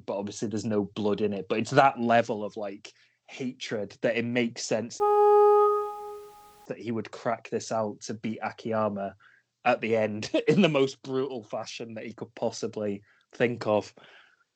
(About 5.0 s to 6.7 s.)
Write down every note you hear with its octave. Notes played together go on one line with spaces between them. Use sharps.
G#4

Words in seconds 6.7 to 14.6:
that he would crack this out to beat Akiyama at the end in the most brutal fashion that he could possibly think of.